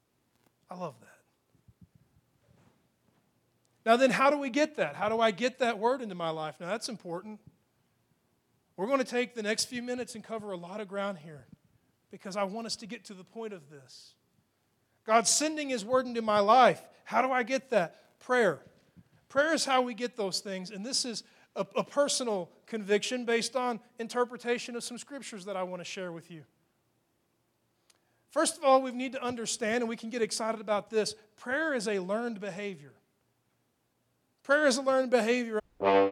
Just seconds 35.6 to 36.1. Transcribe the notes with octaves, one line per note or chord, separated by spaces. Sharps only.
G2